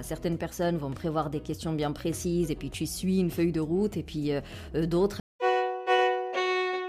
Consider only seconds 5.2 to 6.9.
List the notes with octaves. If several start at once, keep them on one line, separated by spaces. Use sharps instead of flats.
F#4 B4
F#4 B4
F#4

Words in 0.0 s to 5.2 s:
certaines personnes vont prévoir des questions bien précises et puis tu suis une feuille de route et puis d'autres